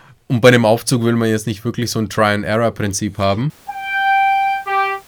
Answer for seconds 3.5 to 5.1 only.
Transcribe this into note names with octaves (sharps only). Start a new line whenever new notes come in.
G5
G4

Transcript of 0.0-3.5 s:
Und bei dem Aufzug will man jetzt nicht wirklich so ein Try-and-Error-Prinzip haben.